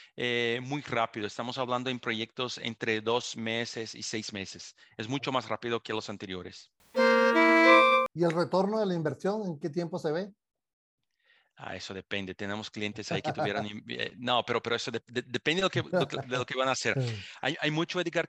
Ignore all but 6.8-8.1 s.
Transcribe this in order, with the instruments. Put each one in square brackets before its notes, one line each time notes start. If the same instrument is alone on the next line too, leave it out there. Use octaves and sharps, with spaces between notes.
[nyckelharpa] A#3 [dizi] C5
[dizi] E4
[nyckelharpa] C5 D6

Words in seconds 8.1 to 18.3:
¿Y el retorno de la inversión en qué tiempo se ve? Ah, eso depende. Tenemos clientes ahí que tuvieran... Eh, no, pero, pero eso depende de lo, que, de lo que van a hacer. Hay, hay mucho, Edgar,